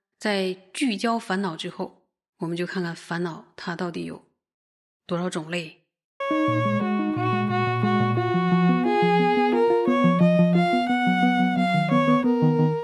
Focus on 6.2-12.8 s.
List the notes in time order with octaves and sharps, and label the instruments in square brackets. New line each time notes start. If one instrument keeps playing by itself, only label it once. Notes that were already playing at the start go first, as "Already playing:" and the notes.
Already playing: [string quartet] C#5
[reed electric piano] D#4
A#2
G#3
[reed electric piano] G#3 [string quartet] F#4
[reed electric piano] D#4
[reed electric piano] A#2 [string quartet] F#4
[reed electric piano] G#3
[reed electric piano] A#2 [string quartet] F#4
[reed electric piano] A#2
[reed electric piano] G#3 [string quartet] F#4
[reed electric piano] A#2
[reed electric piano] F4 [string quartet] F#4
[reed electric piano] F3
F3
B3
[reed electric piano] F4 [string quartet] G#4
[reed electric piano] F3
B3
B3
[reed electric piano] F4 [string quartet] A#4
[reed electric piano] F4
[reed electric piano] B3 [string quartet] C#5
[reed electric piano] F3
[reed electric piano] F3 [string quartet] D#5
[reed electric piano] F3
[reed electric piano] F4 [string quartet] F5
[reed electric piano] B3
[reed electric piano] B3 [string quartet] F#5
[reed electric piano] F#3
B3
F#3
[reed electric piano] F#3 [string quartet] F5
[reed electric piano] D#3
[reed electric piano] B3 [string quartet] C#5
[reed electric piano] B3
[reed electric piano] B3 [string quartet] A#4
[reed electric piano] D#3
D#3